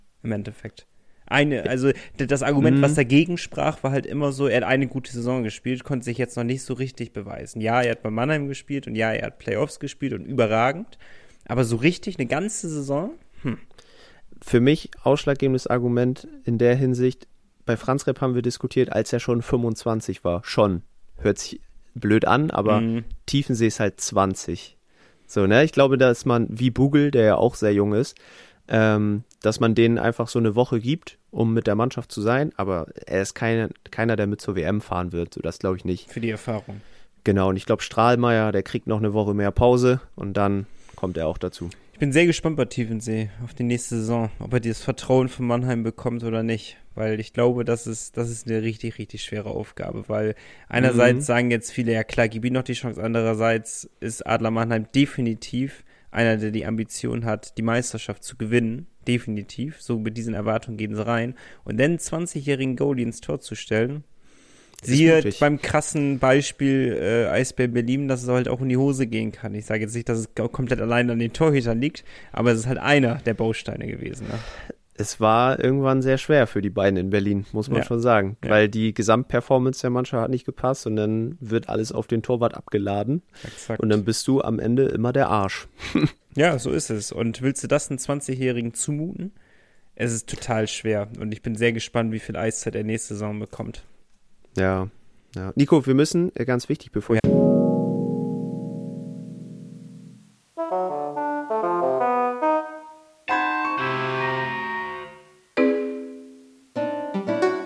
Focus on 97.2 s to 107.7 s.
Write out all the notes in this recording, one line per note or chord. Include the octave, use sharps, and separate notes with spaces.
B2 D#3 E3 F#3 G#3 C#4
E4
F#3
D3
D4
A3
F3
C3
B3
D#4
D#4 C5 F#5 A5 B5 G#6
C#6
C3 E4 F#4 C5
A#5
C4 E4 G#4 B4 D5
C4 D4 D#4
G3
C#4 D4 E4
F#4